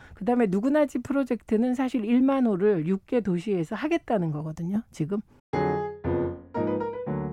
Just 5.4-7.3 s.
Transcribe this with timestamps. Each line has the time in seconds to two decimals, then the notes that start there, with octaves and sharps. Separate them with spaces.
5.53 F2 D3 F#3 G#4
6.04 F#1 F2 F3 B3
6.54 G#2 F3 A#3 D#4 A#4
6.67 B4
6.80 A#4
6.93 B4
7.06 D2 D3 F#3 A#3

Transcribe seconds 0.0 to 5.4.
그다음에 누구나 집 프로젝트는 사실 1만 호를 6개 도시에서 하겠다는 거거든요. 지금